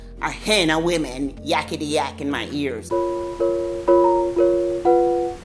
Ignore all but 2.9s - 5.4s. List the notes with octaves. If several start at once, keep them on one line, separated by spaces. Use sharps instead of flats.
F4 A#4 C#5 B5
F4 A#4 C#5
F4 A#4 C#5 B5
A#5
F4 A#4 C#5
F4 B4 F#5